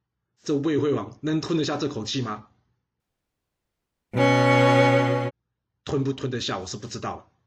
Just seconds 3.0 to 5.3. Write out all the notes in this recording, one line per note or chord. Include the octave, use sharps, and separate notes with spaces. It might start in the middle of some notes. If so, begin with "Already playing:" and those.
B2 C#4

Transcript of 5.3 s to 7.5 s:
吞不吞得下，我是不知道了。